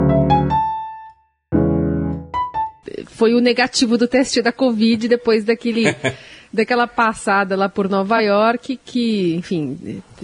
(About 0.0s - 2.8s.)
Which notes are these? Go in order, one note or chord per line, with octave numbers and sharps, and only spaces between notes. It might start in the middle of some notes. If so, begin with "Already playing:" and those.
Already playing: D2 C#3 F#3
E5
G#5
A5
E2 C#3 G#3 C#4
B5
A5